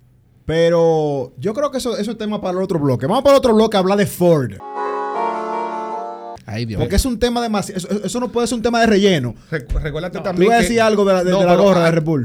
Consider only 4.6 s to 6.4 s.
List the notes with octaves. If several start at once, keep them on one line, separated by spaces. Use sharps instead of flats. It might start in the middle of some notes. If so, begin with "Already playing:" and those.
Already playing: G#3 C#4 F#4
B4
C5
B4
F#3 A3 D4 F4 A#4
A4
A#4
A4
G3 A#3 D4 F4 A4